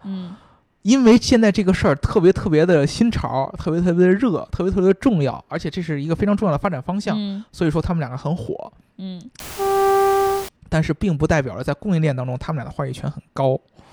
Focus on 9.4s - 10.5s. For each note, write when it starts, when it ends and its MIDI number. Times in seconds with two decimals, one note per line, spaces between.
9.60 10.43 67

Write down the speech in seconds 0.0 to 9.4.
嗯因为现在这个事儿特别特别的新潮，特别特别的热，特别特别的重要，而且这是一个非常重要的发展方向，嗯所以说他们两个很火。嗯，